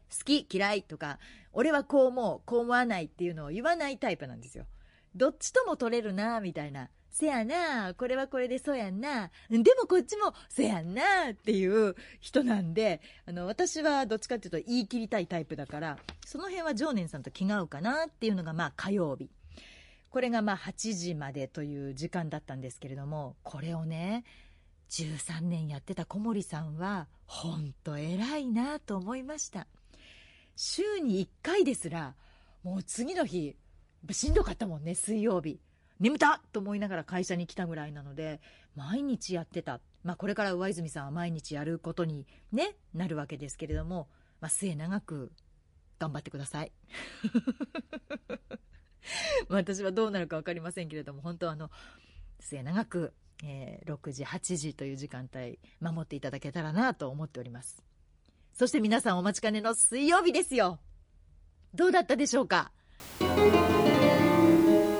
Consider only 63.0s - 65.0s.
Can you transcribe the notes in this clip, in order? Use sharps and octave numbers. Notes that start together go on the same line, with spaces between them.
F2 F#4
G#4
A3
F4
C#3 F4
D4
F3
D4
A2
G#3
G#3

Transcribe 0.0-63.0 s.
好き、嫌いとか、俺はこう思う、こう思わないっていうのを言わないタイプなんですよ。どっちとも取れるな、みたいな。せやな、これはこれでそうやんな。でもこっちも、せやんな、っていう人なんで、あの、私はどっちかっていうと言い切りたいタイプだから、その辺は常年さんと気が合うかなっていうのがまあ火曜日。これがまあ8時までという時間だったんですけれども、これをね、13年やってた小森さんは、ほんと偉いなと思いました。週に1回ですら、もう次の日、しんどかったもんね、水曜日。眠たと思いながら会社に来たぐらいなので、毎日やってた。まあこれから上泉さんは毎日やることにね、なるわけですけれども、まあ末永く頑張ってください。私はどうなるかわかりませんけれども、本当あの、末永く、えー、6時、8時という時間帯、守っていただけたらなと思っております。そして皆さんお待ちかねの水曜日ですよどうだったでしょうか？